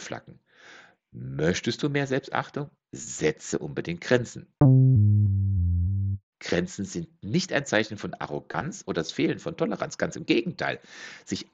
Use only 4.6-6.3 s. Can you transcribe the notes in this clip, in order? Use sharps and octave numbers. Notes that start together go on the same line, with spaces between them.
D3
C3
G#2
G2
F2
G2